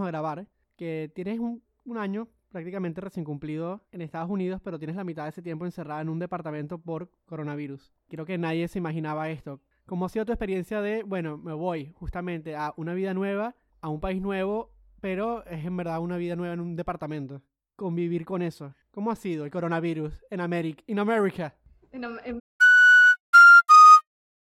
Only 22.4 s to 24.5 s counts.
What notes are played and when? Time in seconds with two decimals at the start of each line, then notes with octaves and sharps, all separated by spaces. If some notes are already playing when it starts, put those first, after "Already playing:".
22.61 F#6
23.34 F6
23.69 D#6